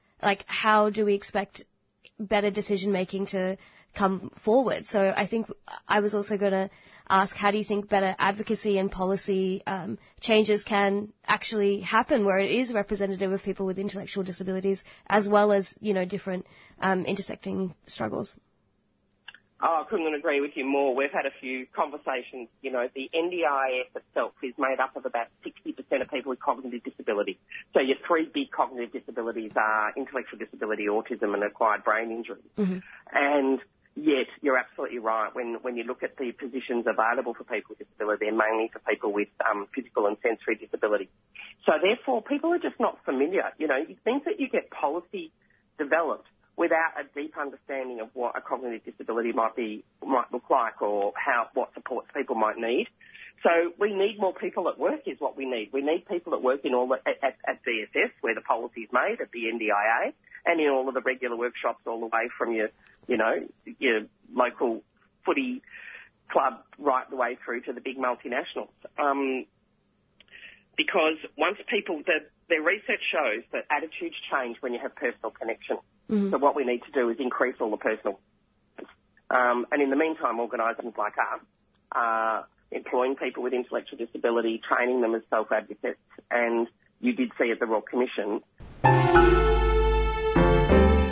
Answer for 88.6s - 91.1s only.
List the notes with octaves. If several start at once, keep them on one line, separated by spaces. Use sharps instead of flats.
C3 C4 F4 F#4 G#5 A5
G#1 A4 G#5 E6 F#6
G1 F2 C5
D2 G3 C4